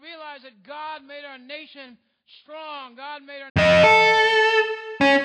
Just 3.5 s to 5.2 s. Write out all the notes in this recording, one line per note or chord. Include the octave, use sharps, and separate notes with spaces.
F2 D#5
A4
C#4